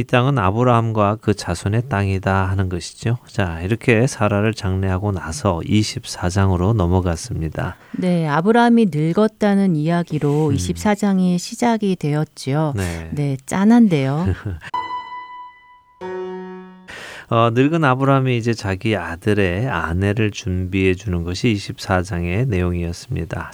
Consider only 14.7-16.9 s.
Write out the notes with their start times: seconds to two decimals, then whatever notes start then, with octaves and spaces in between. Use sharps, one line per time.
14.74 B5
16.01 F#3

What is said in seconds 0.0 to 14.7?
이 땅은 아브라함과 그 자손의 땅이다 하는 것이죠. 자, 이렇게 사라를 장례하고 나서 24장으로 넘어갔습니다. 네, 아브라함이 늙었다는 이야기로 음. 24장이 시작이 되었지요. 네. 네, 짠한데요.